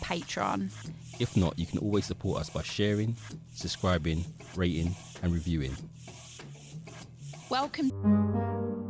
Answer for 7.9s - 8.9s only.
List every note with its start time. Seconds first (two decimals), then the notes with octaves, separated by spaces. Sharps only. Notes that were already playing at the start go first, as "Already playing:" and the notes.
Already playing: G2
8.04 G#3
8.34 A#3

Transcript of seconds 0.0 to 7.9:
Patreon. If not, you can always support us by sharing, subscribing, rating, and reviewing. Welcome